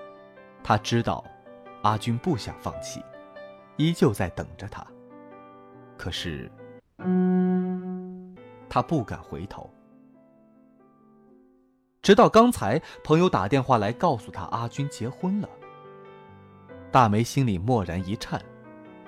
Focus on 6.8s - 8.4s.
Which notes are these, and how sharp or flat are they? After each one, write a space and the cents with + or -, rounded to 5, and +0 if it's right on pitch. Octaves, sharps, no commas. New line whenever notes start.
F#3 -20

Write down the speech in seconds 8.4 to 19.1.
他不敢回头。直到刚才朋友打电话来告诉他阿军结婚了。大梅心里蓦然一颤，